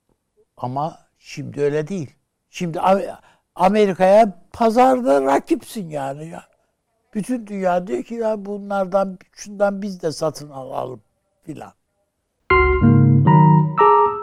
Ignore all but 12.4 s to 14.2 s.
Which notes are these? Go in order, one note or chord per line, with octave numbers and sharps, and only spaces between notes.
G1 C#2 F#4 C6 F6 C7
G#2 C#3 A#3
D#3 F#3 A#5 B5
G#4 A5 A#5 D6 E6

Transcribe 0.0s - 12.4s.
ama şimdi öyle değil. Şimdi Am- Amerika'ya pazarda rakipsin yani ya. Bütün dünya diyor ki ya bunlardan şundan biz de satın alalım filan.